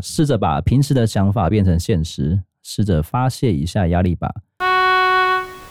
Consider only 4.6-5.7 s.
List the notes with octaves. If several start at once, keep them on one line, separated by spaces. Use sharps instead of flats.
F#4